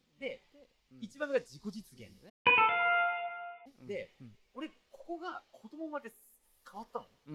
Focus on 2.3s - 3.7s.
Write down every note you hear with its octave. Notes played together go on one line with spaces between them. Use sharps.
B4
A4
F5